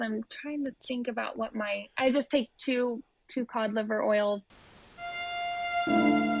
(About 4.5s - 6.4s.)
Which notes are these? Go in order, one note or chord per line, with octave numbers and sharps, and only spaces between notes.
F5
A3 D4 E4